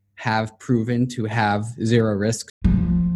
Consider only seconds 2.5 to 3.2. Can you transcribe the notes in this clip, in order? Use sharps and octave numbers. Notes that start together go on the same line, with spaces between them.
F3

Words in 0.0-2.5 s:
have proven to have zero risk.